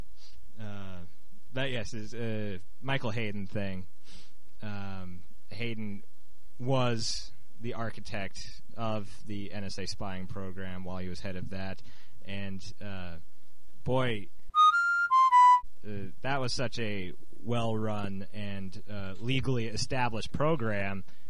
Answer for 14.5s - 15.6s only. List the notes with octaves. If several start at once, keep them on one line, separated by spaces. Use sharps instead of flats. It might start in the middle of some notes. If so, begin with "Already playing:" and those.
D#6
F6
C6
B5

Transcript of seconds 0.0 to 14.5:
Uh, but yes, this uh, Michael Hayden thing. Um, Hayden was the architect of the NSA spying program while he was head of that, and uh, boy,